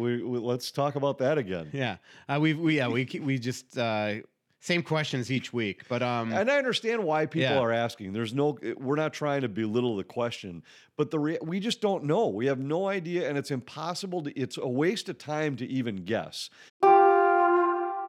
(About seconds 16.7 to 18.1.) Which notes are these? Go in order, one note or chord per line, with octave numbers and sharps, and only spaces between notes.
F4 G4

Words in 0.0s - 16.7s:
We, we, let's talk about that again. Yeah, uh, we we yeah we we just uh, same questions each week, but um, And I understand why people Yeah. are asking. There's no, we're not trying to belittle the question, but the rea- we just don't know. We have no idea, and it's impossible to. It's a waste of time to even guess